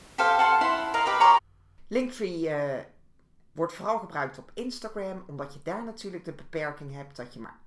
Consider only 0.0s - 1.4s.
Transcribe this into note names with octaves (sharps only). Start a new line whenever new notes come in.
G4 A4 C5 F5
F#5 A5 C6
E4 F#5 C6
A#4 D#5 F5
G4 B4 B5
C#5 A#5 C6 D6